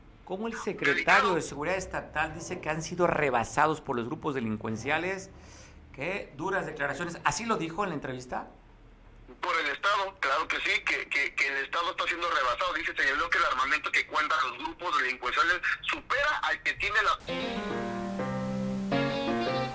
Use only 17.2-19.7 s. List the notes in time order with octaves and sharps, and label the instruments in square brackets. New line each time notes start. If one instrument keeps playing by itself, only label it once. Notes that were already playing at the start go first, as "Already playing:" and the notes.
[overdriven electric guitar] F3 [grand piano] C4
[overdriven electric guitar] G#3
[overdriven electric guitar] G3 [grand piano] A#3
[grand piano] G#3
A#2 A#3
C3 C4
[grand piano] C#3 C#4 [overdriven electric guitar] A#3
[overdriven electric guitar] C#4
[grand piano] A#2 A#3
[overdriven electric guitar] F4
[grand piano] C3 C4 [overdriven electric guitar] G4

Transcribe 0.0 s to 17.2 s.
¿Cómo el secretario de Seguridad Estatal dice que han sido rebasados por los grupos delincuenciales? Qué duras declaraciones. ¿Así lo dijo en la entrevista? Por el Estado, claro que sí, que, que, el Estado está siendo rebasado. Dice, señaló que el armamento que cuentan los grupos delincuenciales supera al que tiene la